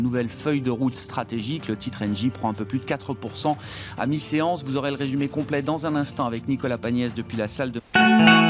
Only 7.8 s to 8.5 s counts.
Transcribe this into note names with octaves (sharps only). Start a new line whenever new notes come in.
A3 F#4 F#5
E3
F#4 F#5